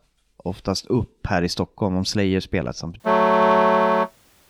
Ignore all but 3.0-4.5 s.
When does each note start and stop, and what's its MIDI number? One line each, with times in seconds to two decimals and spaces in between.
3.05 4.03 54
3.05 4.03 57